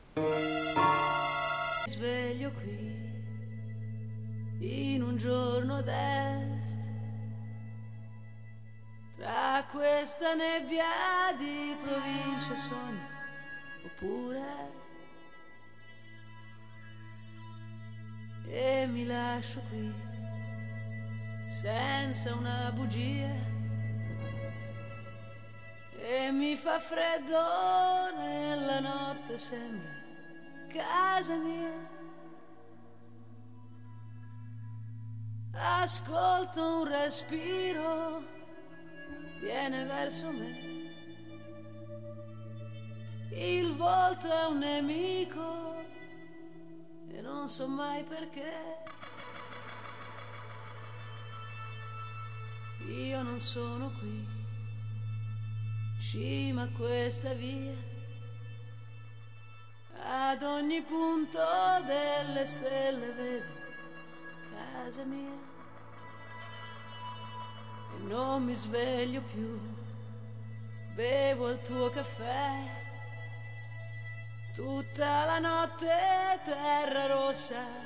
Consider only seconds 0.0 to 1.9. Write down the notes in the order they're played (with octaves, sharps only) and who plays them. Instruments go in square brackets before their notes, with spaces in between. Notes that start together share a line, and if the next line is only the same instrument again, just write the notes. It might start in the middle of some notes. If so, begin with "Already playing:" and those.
[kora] D#3 [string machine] E5 F5
[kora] D3 F4 [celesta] A#5 C#6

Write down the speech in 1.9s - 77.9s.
sveglio qui, in un giorno d'est, tra questa nebbia di province sogni, oppure... E mi lascio qui, senza una bugia e mi fa freddo nella notte sembra casa mia. Ascolto un respiro, viene verso me. Il volto è un nemico e non so mai perché. Io non sono qui cima a questa via, ad ogni punto delle stelle vedo casa mia e non mi sveglio più bevo il tuo caffè. Tutta la notte terra rossa